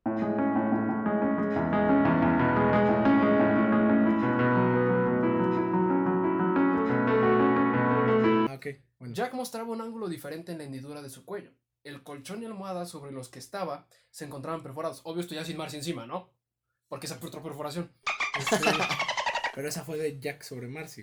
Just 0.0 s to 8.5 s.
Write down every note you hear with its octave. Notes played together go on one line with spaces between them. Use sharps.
A2
G#3
C#4
A2
A2
A2
G#3
C#4
G#3
E2
G#3
C#4
E2
E2
B2
G#3
G#3
A2
C#4
G#3
A2
A2
G#3
C#4
E4
B2
B2
F#3
B3
F#3
B2
E4
F#3
E4
F#3
C#4
F#3
E4
F#3
C#4
A3
B2
A3
F#4
C#4
C#4
B2
A3
A3
E4